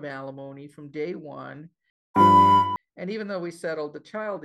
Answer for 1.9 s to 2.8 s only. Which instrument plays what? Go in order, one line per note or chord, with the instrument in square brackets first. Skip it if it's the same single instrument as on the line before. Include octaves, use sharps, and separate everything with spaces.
[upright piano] G2 F3 [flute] B5